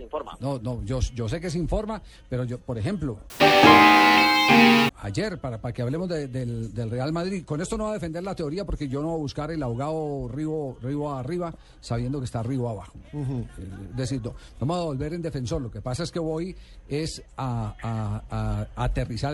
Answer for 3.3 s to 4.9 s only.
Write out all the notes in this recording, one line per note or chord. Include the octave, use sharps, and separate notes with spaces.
E2 B3 D4 G4 D5
A1 D#4 A#4 G#5 C6
C5 C#7
C#3 A#3 G4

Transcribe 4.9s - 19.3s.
ayer, para, para que hablemos de- del, del Real Madrid, con esto no va a defender la teoría porque yo no voy a buscar el ahogado río, río arriba sabiendo que está río abajo. Eh, Es decir, no, no me voy a volver en defensor, lo que pasa es que voy es a, a- a- a aterrizar